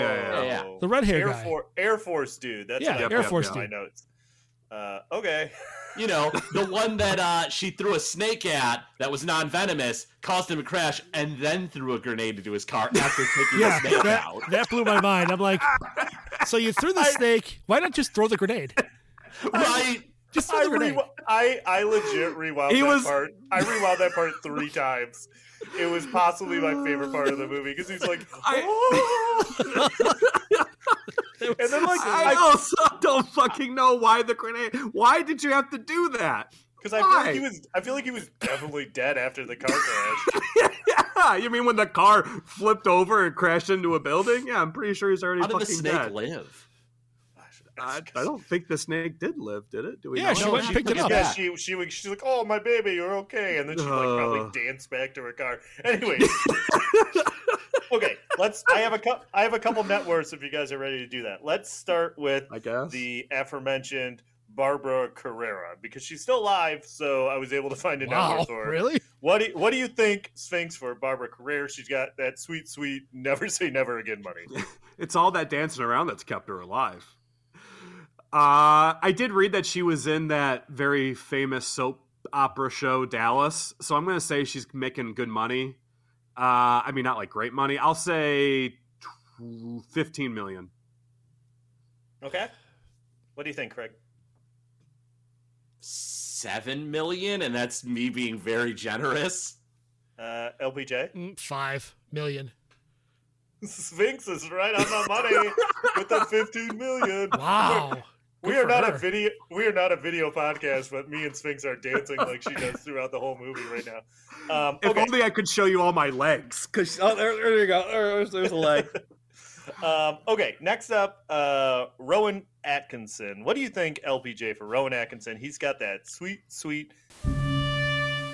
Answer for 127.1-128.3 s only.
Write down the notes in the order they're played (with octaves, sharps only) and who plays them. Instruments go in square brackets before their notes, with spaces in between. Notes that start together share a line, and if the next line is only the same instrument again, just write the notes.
[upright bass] C#3 C#4 [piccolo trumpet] D5